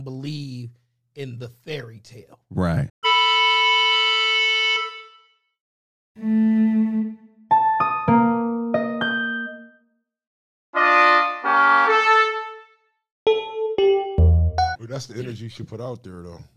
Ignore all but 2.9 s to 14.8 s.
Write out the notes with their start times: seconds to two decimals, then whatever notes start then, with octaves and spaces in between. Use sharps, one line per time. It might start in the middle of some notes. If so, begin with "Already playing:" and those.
3.04 A4 B5
6.20 A3
7.51 A5
7.80 D#6
8.08 A#3
8.74 D#5
9.01 G6
10.76 D4 F4 D5 D#5
11.44 A#3 C#4 G4
11.87 A4
13.27 A4
13.78 G4
14.18 E2
14.58 F#5